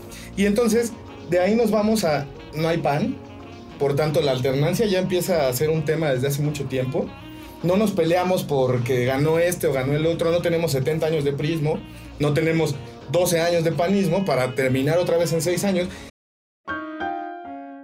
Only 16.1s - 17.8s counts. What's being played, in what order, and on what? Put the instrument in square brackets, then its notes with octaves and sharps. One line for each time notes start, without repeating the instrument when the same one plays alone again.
[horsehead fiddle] D#4 E4 [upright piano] C#6 F6 G6
[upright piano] F4 G5 G6
[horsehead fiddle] C#4 [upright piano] F5